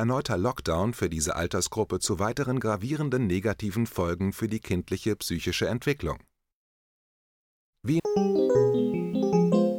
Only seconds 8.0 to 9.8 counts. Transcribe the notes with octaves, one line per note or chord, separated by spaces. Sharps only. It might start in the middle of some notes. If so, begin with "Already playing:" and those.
G#4
G3 G4
C4 D#4
B4
B2 G#4
G#3 B3
F3
G#3 C4
G4
F3 G#4
G#3 B3 F4 C5